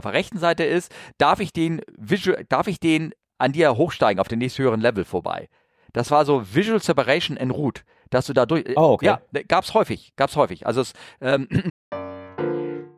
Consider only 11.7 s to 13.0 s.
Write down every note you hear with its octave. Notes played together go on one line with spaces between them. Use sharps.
F#2 D5
D3 F3 A#3 B4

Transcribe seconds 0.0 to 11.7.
auf der rechten Seite ist? Darf ich den visual, darf ich den an dir hochsteigen auf den nächsthöheren Level vorbei? Das war so Visual Separation en route dass du da durch. Oh, okay. Ja, gab's häufig, gab's häufig. Also es, ähm,